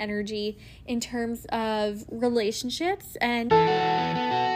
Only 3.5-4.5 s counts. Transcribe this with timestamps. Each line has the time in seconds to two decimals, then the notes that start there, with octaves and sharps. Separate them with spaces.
3.51 E3 A4
3.67 F#4
3.83 E3
3.98 B3
4.15 B3
4.31 F#4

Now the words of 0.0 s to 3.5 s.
energy in terms of relationships, and